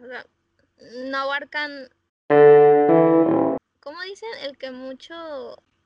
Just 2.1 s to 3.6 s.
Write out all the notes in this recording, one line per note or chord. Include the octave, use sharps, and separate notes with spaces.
D3
E3
D#1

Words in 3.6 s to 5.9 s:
¿Cómo dicen? El que mucho.